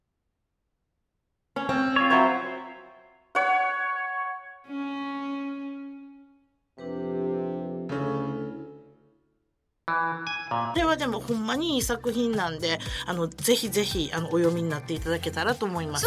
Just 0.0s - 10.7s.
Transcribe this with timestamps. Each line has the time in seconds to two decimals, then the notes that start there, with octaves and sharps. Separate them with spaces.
1.56 C#4 C#5
1.69 C4 C#4
1.96 F4 C#5
2.10 F#3 E4 C5
3.35 C#5 F#5
4.68 C#4
6.78 F2 C3 D4 G4 B4
7.89 D2 C#3 C#4 E4 A4
9.88 E3
10.27 G#5
10.51 A#2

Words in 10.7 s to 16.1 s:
あれはでもほんまにいい作品なんで、あの、ぜひぜひ、あの、お読みになっていただけたらと思います。